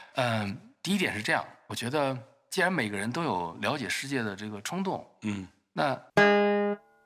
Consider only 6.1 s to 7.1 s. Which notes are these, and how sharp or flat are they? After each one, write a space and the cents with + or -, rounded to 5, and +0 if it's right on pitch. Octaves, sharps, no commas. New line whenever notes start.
G#3 -25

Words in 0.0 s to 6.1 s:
嗯，第一点是这样，我觉得既然每个人都有了解世界的这个冲动，嗯，那